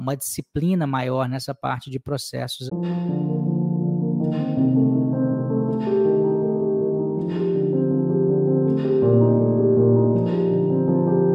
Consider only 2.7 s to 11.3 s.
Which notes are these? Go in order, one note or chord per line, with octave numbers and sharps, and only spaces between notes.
F3
F4
D3
A#3
F3
F4
D3
A#3
D#3
C4
C3
A3
D#3
C4
C3
A3
A3
G4
D#3
D#4
A3
G4
D#3
D#4
F3
G4
D3
C4
F3
G4
D3
C4
A3
G4
A#2
D#4
A3
G4
A#2
D#4
F3
G4
D3
C4
F3
G4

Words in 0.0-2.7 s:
uma disciplina maior nessa parte de processos